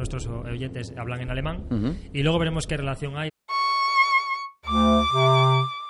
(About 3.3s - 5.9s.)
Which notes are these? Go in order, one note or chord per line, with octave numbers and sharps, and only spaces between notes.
C#6
D2 D6
C3